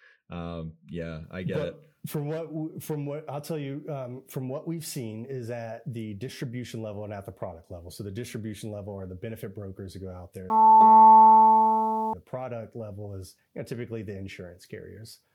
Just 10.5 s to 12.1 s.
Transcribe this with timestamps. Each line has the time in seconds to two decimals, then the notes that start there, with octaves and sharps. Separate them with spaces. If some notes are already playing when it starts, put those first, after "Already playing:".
Already playing: A3
10.81 A3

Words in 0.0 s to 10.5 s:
Um, yeah, I get but, it from what from what I'll tell you um, from what we've seen is at the distribution level and at the product level. So the distribution level are the benefit brokers who go out there.